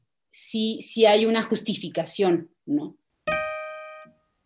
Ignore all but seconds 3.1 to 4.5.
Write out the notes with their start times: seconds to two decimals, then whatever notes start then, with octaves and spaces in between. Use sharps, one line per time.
3.28 D#5 G5